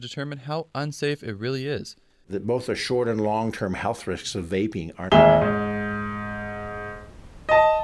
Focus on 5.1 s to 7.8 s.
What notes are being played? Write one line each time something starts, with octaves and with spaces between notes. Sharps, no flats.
A1 D#2 G#3 G#4 E5 G7
G#2
D#5 A5